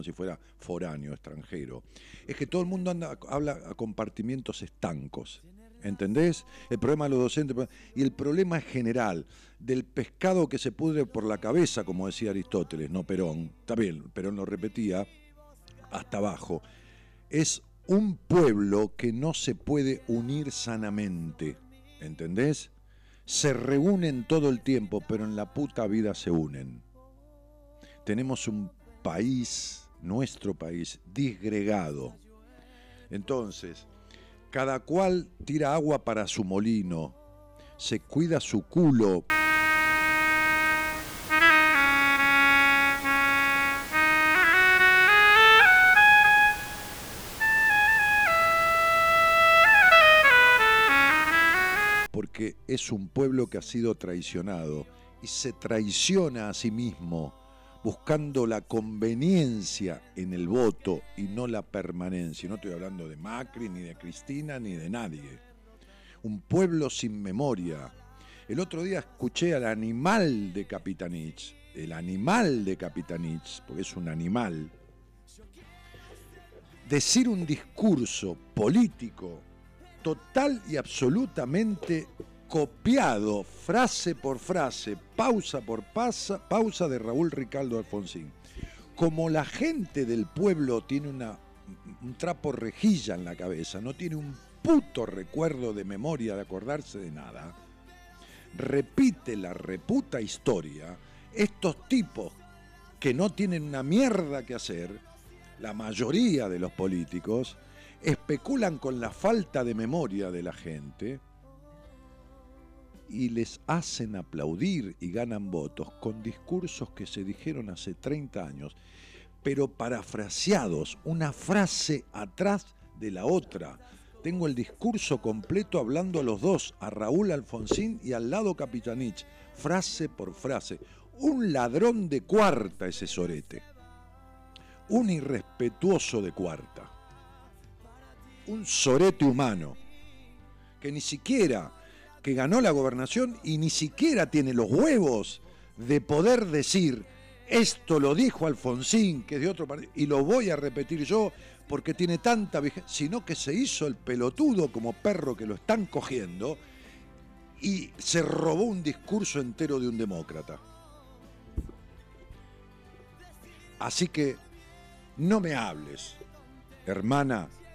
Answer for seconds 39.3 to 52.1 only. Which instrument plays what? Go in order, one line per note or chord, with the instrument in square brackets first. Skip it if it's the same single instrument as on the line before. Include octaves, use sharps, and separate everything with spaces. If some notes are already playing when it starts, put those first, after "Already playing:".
Already playing: [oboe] D#4
D#4
E4
D#4
C#4
C#4
C#4
D#4
F#4
E4
F#4
F#4
G#4
A4
G#5
F#5
G#5
G#5
A5
G#5
A5
G#5
E5
A5
G#5
F#5
E5
D#5
C#5
B4
A4
C#4
D#4
D#4
E4
F#4
G#4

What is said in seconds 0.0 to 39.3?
si fuera foráneo, extranjero, es que todo el mundo anda, habla a compartimientos estancos. ¿Entendés? El problema de los docentes y el problema general del pescado que se pudre por la cabeza, como decía Aristóteles, no Perón, está bien, Perón lo repetía, hasta abajo, es un pueblo que no se puede unir sanamente, ¿entendés? Se reúnen todo el tiempo, pero en la puta vida se unen. Tenemos un país, nuestro país, disgregado. Entonces, cada cual tira agua para su molino, se cuida su culo